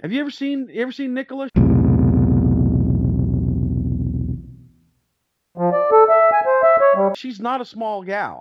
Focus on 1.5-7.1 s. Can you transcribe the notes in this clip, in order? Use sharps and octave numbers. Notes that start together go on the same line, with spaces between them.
B1 E2 A2 C3
F3
D5
A4
E5
G#5
C5
E5
C#5
G3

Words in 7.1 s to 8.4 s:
She's not a small gal.